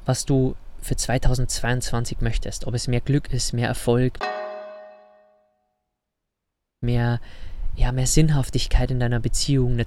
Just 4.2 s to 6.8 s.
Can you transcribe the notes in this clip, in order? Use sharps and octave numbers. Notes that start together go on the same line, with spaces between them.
G#3 F#4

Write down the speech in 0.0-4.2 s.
was du für 2022 möchtest, ob es mehr Glück ist, mehr Erfolg,